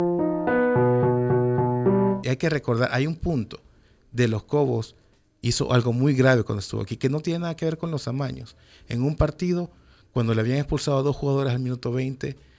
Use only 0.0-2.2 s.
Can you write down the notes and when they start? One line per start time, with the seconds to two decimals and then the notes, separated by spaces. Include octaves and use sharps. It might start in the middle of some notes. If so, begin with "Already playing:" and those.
Already playing: F3
0.19 D#4
0.47 B3
0.75 B2
1.03 B2
1.30 B2
1.58 B2
1.86 G3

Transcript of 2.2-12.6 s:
Y hay que recordar, hay un punto de los Cobos, hizo algo muy grave cuando estuvo aquí, que no tiene nada que ver con los amaños. En un partido, cuando le habían expulsado a dos jugadores al minuto 20,